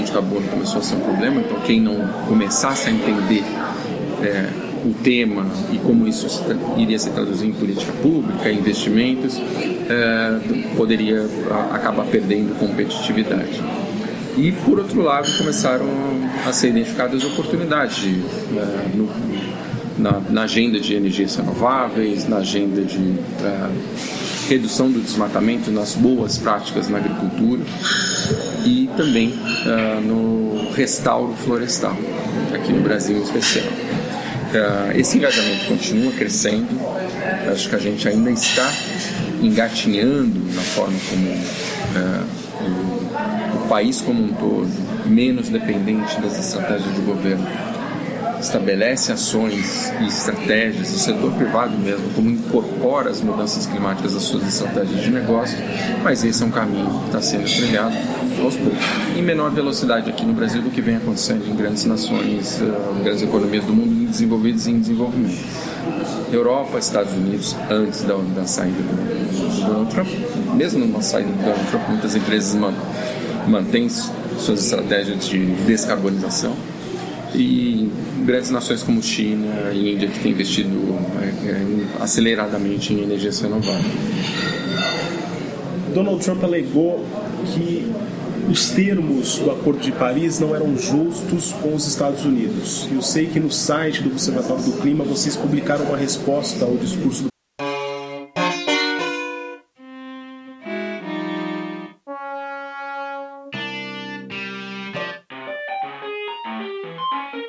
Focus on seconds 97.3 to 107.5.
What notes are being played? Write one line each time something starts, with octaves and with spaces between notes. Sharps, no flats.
C#3
C3 F3 D4
F4
D4 F#4 A#4
F4 B4
C4
G#3 E4 F#4
F3 G3 D#4
C#4
C2 D4
G3
C2 F3 D5
C3
D5
G5
C#3
G#4
A#5
A2
G4
E3
C6
C#4
A#4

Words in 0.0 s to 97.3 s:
de carbono começou a ser um problema, então quem não começasse a entender é, o tema e como isso iria se traduzir em política pública, investimentos, é, poderia acabar perdendo competitividade. E, por outro lado, começaram a ser identificadas oportunidades de, é, no, na, na, agenda de energias renováveis, na agenda de é, redução do desmatamento, nas boas práticas na agricultura e também uh, no restauro florestal, aqui no Brasil em especial. Uh, esse engajamento continua crescendo, acho que a gente ainda está engatinhando na forma como uh, o, o país como um todo, menos dependente das estratégias de governo, estabelece ações e estratégias, o setor privado mesmo, como incorpora as mudanças climáticas às suas estratégias de negócio, mas esse é um caminho que está sendo trilhado aos poucos, em menor velocidade aqui no Brasil do que vem acontecendo em grandes nações, uh, grandes economias do mundo desenvolvidas e em desenvolvimento. Europa, Estados Unidos, antes da, da saída do, do Donald Trump, mesmo na saída do Donald Trump, muitas empresas mantêm suas estratégias de descarbonização e grandes nações como China e Índia que têm investido é, é, aceleradamente em energias renováveis. Donald Trump alegou que os termos do Acordo de Paris não eram justos com os Estados Unidos. Eu sei que no site do Observatório do Clima vocês publicaram uma resposta ao discurso do